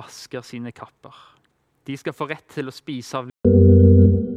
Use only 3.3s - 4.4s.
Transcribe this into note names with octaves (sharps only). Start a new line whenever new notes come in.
F#2 G3 A#3 B3